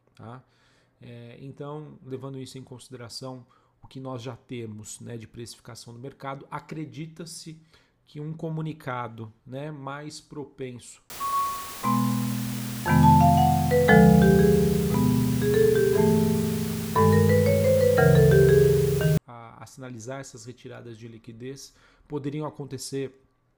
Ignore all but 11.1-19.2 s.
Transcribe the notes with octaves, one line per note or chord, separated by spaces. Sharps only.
C#6
C#6
B2 G#3 B3 C6
F2 C3 D#3 G#3 B3
A5
F5
F#5
B4
D2 D3 F3 G#3 A4
G4
G#4
B2 G#3 B3
G#4
A4
G#4
G4
G2 E3 A3 G#4
G2 D#3 G#3 A4
A#4
B4
C#5
C5
B4
D2 C#3 E3 A#4
A4
G4
G#4
D#3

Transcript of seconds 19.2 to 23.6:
a, a sinalizar essas retiradas de liquidez poderiam acontecer